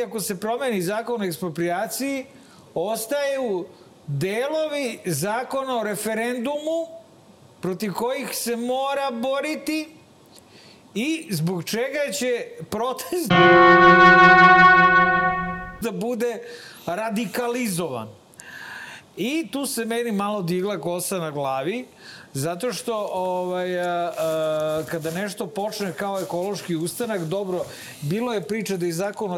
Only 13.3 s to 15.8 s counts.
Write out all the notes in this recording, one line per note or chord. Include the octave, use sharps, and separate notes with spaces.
F3 F#4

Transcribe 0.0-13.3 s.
ako se promeni zakon o eksproprijaciji, ostaju delovi zakona o referendumu protiv kojih se mora boriti i zbog čega će protest